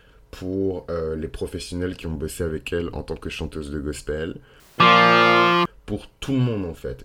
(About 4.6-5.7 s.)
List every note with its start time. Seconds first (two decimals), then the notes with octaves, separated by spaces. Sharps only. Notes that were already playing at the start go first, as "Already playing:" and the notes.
4.80 A#2 F3 F4 D6